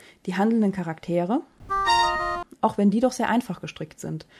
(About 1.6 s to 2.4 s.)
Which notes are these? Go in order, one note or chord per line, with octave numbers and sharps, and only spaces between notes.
G4
F4 A#5
D#5
F4